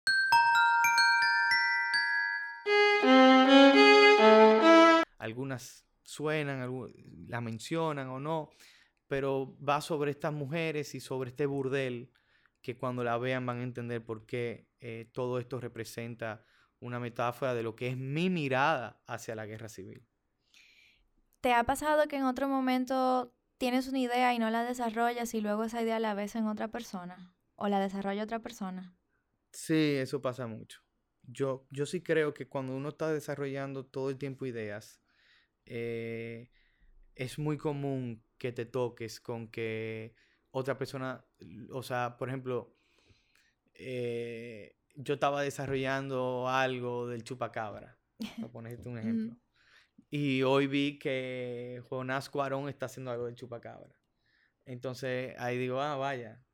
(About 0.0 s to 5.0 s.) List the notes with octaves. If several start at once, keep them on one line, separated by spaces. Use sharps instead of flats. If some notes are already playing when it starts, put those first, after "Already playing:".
G6
A#5
F6
D7
G6
A6
B6
G#6
G#4
C4
C#4
G#4
A3
E4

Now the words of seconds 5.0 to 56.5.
Algunas suenan, la mencionan o no, pero va sobre estas mujeres y sobre este burdel que cuando la vean van a entender por qué eh, todo esto representa una metáfora de lo que es mi mirada hacia la guerra civil. ¿Te ha pasado que en otro momento tienes una idea y no la desarrollas y luego esa idea la ves en otra persona? ¿O la desarrolla otra persona? Sí, eso pasa mucho. Yo, yo sí creo que cuando uno está desarrollando todo el tiempo ideas, eh, es muy común que te toques con que otra persona, o sea, por ejemplo, eh, yo estaba desarrollando algo del chupacabra, para ponerte un ejemplo. y hoy vi que Jonás Cuarón está haciendo algo del chupacabra. Entonces ahí digo, ah, vaya.